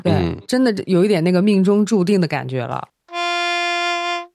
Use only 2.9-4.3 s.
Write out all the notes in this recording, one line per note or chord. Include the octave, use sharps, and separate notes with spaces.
F4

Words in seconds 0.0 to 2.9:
对，嗯真的有一点那个命中注定的感觉了。